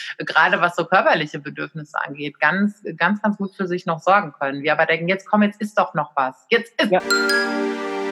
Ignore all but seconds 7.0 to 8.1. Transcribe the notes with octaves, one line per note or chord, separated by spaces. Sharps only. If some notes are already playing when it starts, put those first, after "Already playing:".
Already playing: G3 A#3 D4 G4
F6
G#6